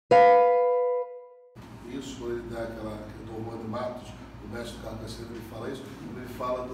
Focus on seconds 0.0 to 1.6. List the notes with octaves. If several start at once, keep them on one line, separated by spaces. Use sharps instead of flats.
B4 F5